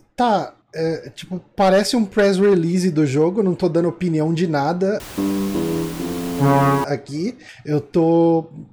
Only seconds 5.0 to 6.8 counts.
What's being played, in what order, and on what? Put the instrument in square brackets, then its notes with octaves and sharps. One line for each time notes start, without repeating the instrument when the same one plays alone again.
[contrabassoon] G2
E2
F2
[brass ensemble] C#3